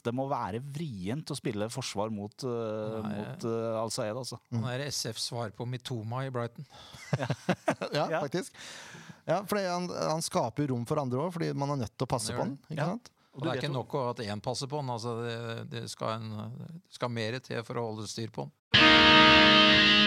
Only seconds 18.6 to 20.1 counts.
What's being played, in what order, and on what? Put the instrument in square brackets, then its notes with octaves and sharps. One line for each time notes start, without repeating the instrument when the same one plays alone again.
[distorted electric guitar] G#3 F4 [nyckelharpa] A#3 D#4